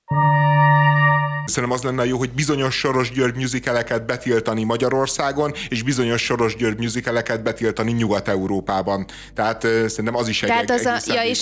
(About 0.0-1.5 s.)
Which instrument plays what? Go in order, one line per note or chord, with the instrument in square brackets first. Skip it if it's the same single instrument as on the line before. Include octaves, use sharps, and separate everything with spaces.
[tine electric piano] D3 [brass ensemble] D5 A#5